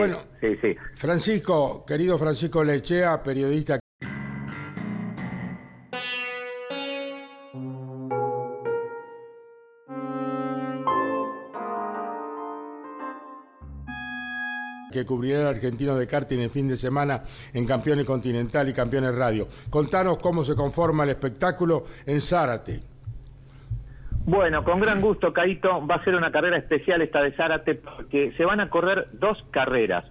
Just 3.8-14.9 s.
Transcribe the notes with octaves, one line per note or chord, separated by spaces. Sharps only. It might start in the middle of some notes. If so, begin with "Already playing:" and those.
C#2 F#2 B2
G2 D3
A#1 G#3
F1 B1 A#2
B3
C#4
C3
B2 G#4 B4 G#5
A#4
C#3 C4
A1 C5 A5 C6
G#3 A#3 B3 F4
D#3
D4 D#4 G4 A4
C6
C5
C4 D4 D#5 A5
C#2
B3 G#5